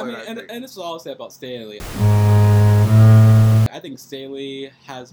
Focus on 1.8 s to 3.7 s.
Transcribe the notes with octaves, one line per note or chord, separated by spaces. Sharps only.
G#2
A2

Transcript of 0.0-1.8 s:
mean, I, and, think. and this is all I'll say about Staley.